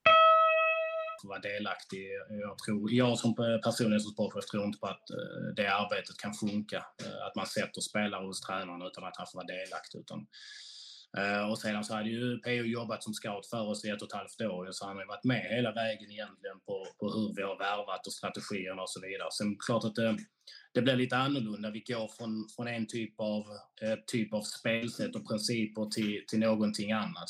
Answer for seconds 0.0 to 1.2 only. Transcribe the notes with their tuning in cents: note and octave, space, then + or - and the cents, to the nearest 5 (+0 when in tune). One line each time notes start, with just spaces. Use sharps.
E5 -35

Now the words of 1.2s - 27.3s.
få vara delaktig. Jag, tror, jag som personlig som sportchef tror inte på att eh, det arbetet kan funka. Eh, att man sätter spelare hos tränaren utan att han får vara delaktig. Utan, Eh, och sedan så hade ju PO jobbat som scout för oss i ett och ett halvt år, så han har varit med hela vägen egentligen på, på hur vi har värvat och strategierna och så vidare. Sen klart att det det blir lite annorlunda. Vi går från, från en typ av, eh, typ av spelsätt och principer till, till någonting annat.